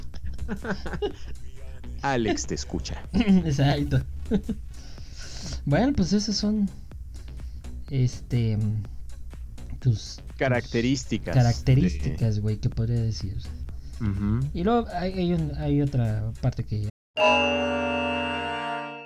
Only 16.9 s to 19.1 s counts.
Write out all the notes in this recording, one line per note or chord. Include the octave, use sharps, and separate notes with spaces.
E2 D3 A#3 D#5 G#5 B5 E7 F7